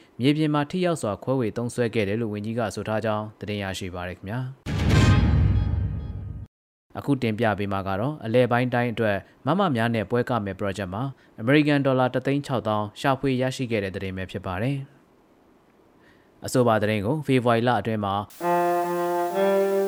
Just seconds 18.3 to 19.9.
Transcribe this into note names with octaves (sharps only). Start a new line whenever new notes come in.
F3
F3
G3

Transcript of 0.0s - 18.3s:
မြေပြင်မှာထိရောက်စွာခွဲဝေသုံးစွဲခဲ့တယ်လို့ဝန်ကြီးကဆိုထားကြောင်းသတင်းရရှိပါရခင်ဗျာ။အခုတင်ပြပေးမှာကတော့အလဲပိုင်းတိုင်းအတွက် မမများနဲ့ပွဲကမယ် project မှာ American Dollar 3,6000ရှာဖွေရရှိခဲ့တဲ့တဲ့တင်ပဲဖြစ်ပါတယ်။ အဆိုပါတဲ့ကိုဖေဖော်ဝါရီလအတွင်းမှာ